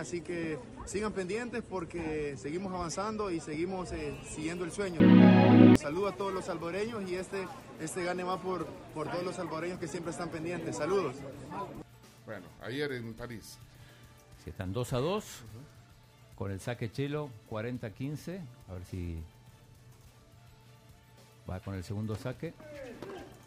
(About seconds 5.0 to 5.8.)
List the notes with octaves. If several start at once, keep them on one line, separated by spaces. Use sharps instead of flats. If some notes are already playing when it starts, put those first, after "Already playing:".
Already playing: A2 F#3 B3 D#4
G#5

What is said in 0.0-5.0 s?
Así que sigan pendientes porque seguimos avanzando y seguimos eh, siguiendo el sueño.